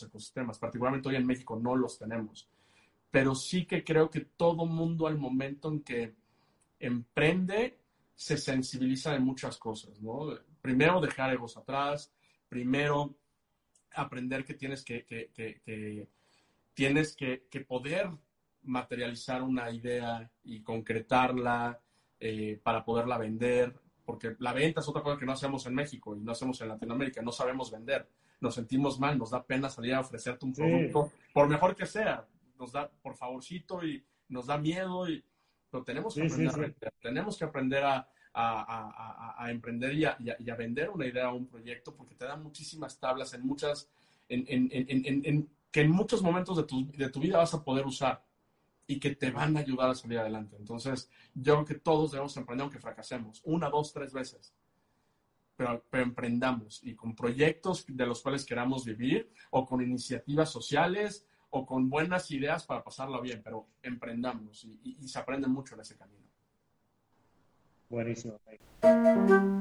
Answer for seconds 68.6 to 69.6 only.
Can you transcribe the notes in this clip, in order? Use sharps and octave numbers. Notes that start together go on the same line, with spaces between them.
A#3 E5
E5
G3
G4